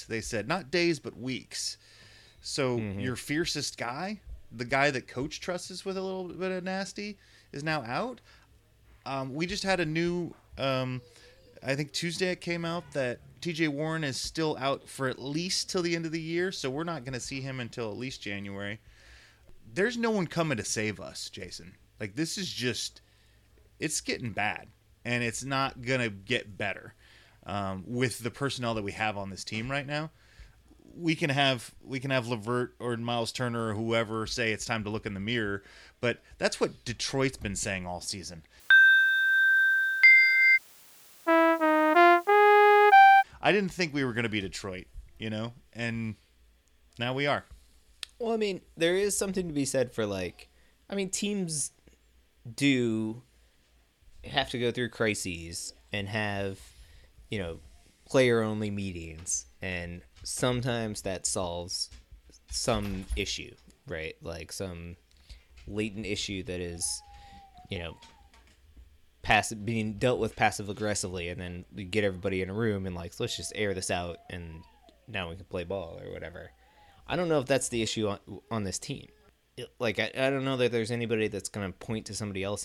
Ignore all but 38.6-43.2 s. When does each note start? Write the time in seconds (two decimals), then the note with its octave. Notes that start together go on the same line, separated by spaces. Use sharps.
38.70 G6
40.03 C7
41.28 E4
41.61 D#4
41.95 F4
42.28 G#4
42.92 G5